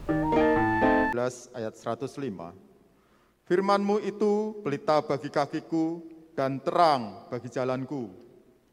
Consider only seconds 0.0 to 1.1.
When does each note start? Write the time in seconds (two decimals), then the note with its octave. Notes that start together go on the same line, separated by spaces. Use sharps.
0.08 D#3 D5
0.24 A#5
0.32 A#3 D#4 G5
0.41 A5
0.56 A2
0.81 A3 C4 D#4